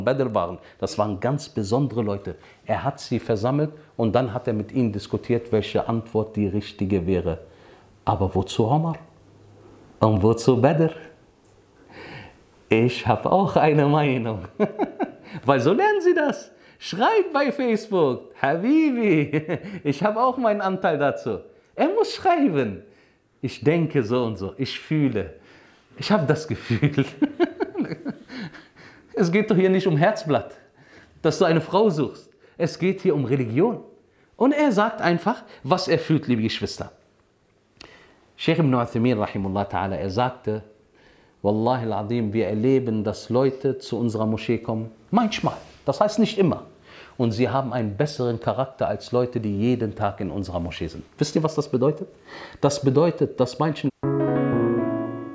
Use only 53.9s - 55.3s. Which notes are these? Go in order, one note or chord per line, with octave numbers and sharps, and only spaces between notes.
C#3 E4
D#4
B3
C#4
A#2
E4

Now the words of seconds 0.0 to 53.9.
Badr waren. Das waren ganz besondere Leute. Er hat sie versammelt und dann hat er mit ihnen diskutiert, welche Antwort die richtige wäre. Aber wozu Omar? Und wozu Badr? Ich habe auch eine Meinung. Weil so lernen Sie das. Schreibt bei Facebook, Habibi, ich habe auch meinen Anteil dazu. Er muss schreiben. Ich denke so und so, ich fühle. Ich habe das Gefühl. es geht doch hier nicht um Herzblatt, dass du eine Frau suchst. Es geht hier um Religion. Und er sagt einfach, was er fühlt, liebe Geschwister. Sheikh ibn Uthaymin, rahimullah ta'ala, er sagte, Wallahi al-Adim, wir erleben, dass Leute zu unserer Moschee kommen. Manchmal, das heißt nicht immer. Und sie haben einen besseren Charakter als Leute, die jeden Tag in unserer Moschee sind. Wisst ihr, was das bedeutet? Das bedeutet, dass manchen